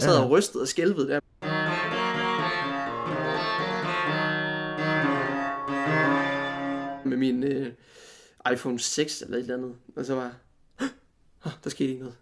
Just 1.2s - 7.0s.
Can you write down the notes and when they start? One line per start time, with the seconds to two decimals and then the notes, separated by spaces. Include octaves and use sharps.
1.42 D#3 F#3
1.66 F3 A3
1.84 A3
1.91 F#3 A#3
2.14 F#3 A#3
2.38 F3 A3
2.62 C#3
2.86 A#2
3.06 F3
3.11 C3 D#3
3.24 A#3
3.34 F3 A3
3.58 F#3 A#3
3.70 A#3
3.82 F3 A3
4.06 D#3 F#3
4.77 D#3 F#3
4.96 F#3
5.02 C#3 F3
5.15 C3
5.26 C#3
5.68 C#3
5.86 C3 D#3
6.03 C#3 F3